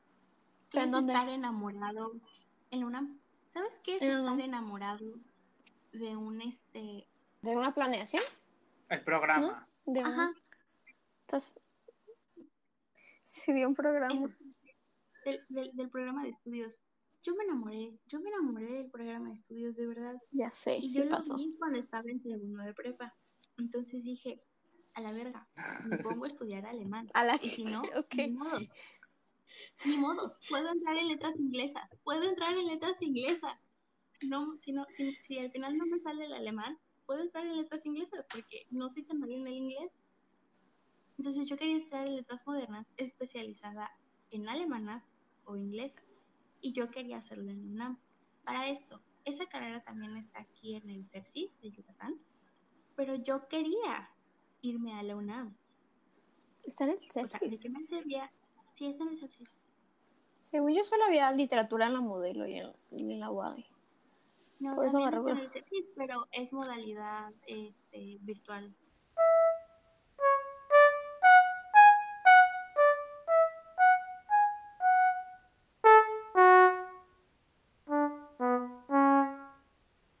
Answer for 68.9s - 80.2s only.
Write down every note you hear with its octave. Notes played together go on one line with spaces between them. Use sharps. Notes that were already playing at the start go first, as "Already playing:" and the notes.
E5
C#5
D5
F#5
G#5
F#5
D5
E5
F#5
G#5
F#5
A4
F#4
D4
B3
C#4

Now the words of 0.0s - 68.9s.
¿Qué ¿En es dónde? estar enamorado en una... ¿Sabes qué es En estar enamorado de un este... ¿De una planeación? El programa. ¿De un- Ajá, Estás... Sí, de un programa. es- del, del, del programa de estudios. Yo me enamoré, yo me enamoré del programa de estudios, de verdad. Ya sé, Y sí yo lo pasó. vi cuando estaba en segundo de prepa. Entonces dije, a la verga, me pongo a estudiar alemán. A la Y si no, ni modos. Ni modos, puedo entrar en letras inglesas, puedo entrar en letras inglesas. No, si, no, si, si al final no me sale el alemán, puedo entrar en letras inglesas porque no soy tan buena en el inglés. Entonces yo quería entrar en letras modernas especializada en alemanas o inglesas. Y yo quería hacerlo en UNAM. Para esto, esa carrera también está aquí en el CEPSIS de Yucatán, pero yo quería irme a la UNAM. Está en el O sea, ¿de sepsis. qué me servía? Sí, está en el sepsis. Según yo solo había literatura en la modelo y en, la UAD. No, Por eso está en el pero es modalidad este, virtual,